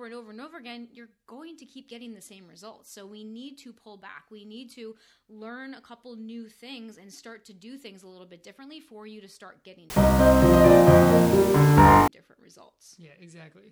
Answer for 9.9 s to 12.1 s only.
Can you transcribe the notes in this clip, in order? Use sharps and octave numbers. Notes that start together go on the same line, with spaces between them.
C2 D#5
C4 D#5
F3 D#5
D#5
A#2 D5
F2 D#5
A#3
G3
D3
G1 A#5
C6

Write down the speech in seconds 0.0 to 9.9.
and over and over again, you're going to keep getting the same results. So we need to pull back. We need to learn a couple new things and start to do things a little bit differently for you to start getting